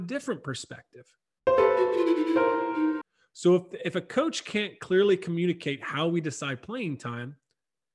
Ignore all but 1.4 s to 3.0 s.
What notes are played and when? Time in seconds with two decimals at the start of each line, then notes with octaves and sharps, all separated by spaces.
1.47 C5
1.57 G4 A4 B4
1.77 F#4
1.92 F#4
1.97 F4
2.07 E4
2.16 D#4
2.26 E4
2.36 A#4 C5
2.75 D#4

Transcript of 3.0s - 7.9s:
So if, if a coach can't clearly communicate how we decide playing time